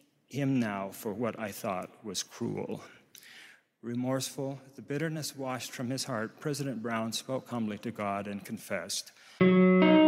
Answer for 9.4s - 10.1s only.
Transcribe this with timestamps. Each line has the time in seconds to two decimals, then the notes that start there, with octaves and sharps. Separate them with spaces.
9.41 F#3
9.82 D#4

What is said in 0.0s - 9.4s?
Him now for what I thought was cruel. Remorseful, the bitterness washed from his heart, President Brown spoke humbly to God and confessed,